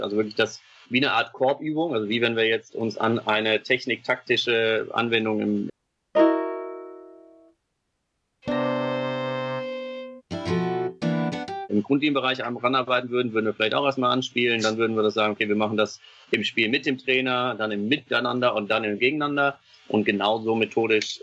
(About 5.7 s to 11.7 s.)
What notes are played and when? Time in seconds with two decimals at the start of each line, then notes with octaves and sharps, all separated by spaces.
6.15 E4 F#4 A#4 D#5
8.48 C3 B3 D4 C5 A#5
10.31 G3 D4 E4
10.45 B2 E3 F3 F#4 A4
11.02 D3 E3 A#3 B3 D4 E4
11.32 B3 D4 F#5
11.48 G4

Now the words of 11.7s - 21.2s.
im Grundteambereich ranarbeiten würden, würden wir vielleicht auch erstmal anspielen, dann würden wir das sagen, okay, wir machen das im Spiel mit dem Trainer, dann im Miteinander und dann im Gegeneinander und genauso methodisch